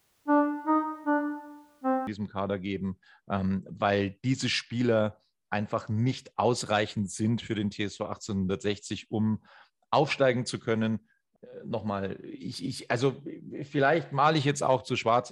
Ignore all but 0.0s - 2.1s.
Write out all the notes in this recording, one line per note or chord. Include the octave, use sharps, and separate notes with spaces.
D4
D#4
D4
C4